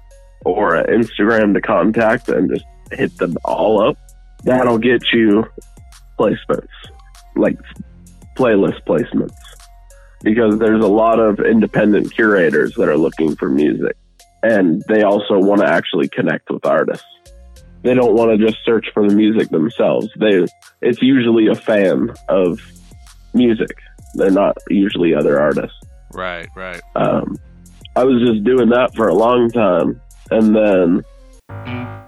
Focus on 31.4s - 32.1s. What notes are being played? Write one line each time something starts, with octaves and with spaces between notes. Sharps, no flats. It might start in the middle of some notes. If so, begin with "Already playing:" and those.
G#1
G#1 B2